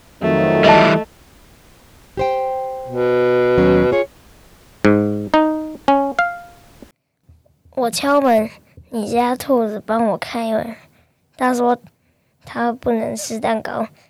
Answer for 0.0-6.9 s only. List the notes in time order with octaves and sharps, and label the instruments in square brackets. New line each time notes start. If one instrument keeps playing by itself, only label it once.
[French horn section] F2 D#3 F#3 [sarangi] A3
[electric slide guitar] E3 G3 [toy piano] D#5 E5 A5
[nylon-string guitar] G4 C5 G5
[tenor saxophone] B2
[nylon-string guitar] D#2 F#3 C#4
[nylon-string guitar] F4 G#4 [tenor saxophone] C#5
[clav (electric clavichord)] G#2
D#4
C#4
F5